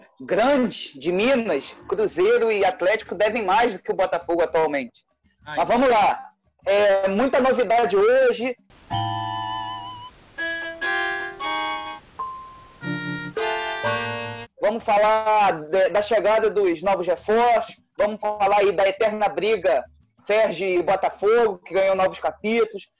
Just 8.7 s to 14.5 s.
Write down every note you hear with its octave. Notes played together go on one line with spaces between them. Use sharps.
A2 D#4 F5 G5 A5 B5 G7
E4 G#6
F4 G4 G#6
D#4 G#4 C#6
C6
C#3 F3 D4 A#4
F4 G4 A4 E5 G#5 A5 F#6
A2 A#3 D5 A5 B5 C#6 F#6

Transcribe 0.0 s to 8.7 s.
grandes de Minas, Cruzeiro e Atlético, devem mais do que o Botafogo atualmente. Ai. Mas vamos lá. É, muita novidade hoje.